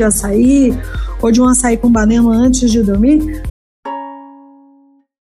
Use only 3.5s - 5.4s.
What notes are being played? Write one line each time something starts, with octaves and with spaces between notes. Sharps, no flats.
C#4 C#5 A#5 B5